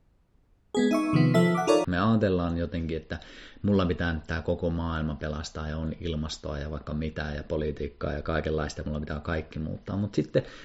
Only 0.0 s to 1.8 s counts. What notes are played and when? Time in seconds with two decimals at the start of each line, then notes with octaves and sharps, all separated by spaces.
0.74 G#3 B3 G#4
0.91 D#4 E5 C#6
1.13 C3 D#3 F3 B3
1.34 F3 A4 E5 B6
1.55 F#5 D6
1.67 D#4 F4 A4 A#4 C#5 D5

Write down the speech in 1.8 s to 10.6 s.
Me ajatellaan jotenkin, että mulla pitää nyt tämä koko maailma pelastaa ja on ilmastoa ja vaikka mitä ja politiikkaa ja kaikenlaista, mulla pitää kaikki muuttaa. Mutta sitten